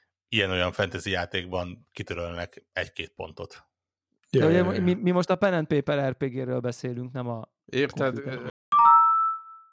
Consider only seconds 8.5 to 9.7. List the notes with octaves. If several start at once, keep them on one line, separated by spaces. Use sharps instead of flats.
D6
A#5
E6